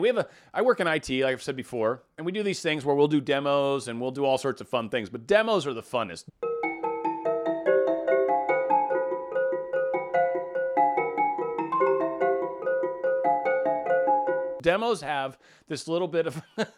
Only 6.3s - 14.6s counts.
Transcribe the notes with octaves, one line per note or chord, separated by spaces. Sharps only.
A#4
E4 G5
A#4 A5
E4 A5
A#4 E5
E4 E5
G4 C5 D5
E4 E5
G4 C5 E5
D4 F5
F4 A4 C5 G5
D4 A5
F4 A4 C5
F4
A4 C5
F4
A4 C5
F4 G5
C5 F5
F4
C5
D4 F5
F4 A#4 G5
D4 G5
F4 A#4
E4 A#5
C6
G4 C5
A#5
E4 E5
G4 C5 F5
F4
A4 C5
F4
A4 C5
D4 F5
A4 C5 G5
D4 E5
A4 C5 F5
D4
F4 C5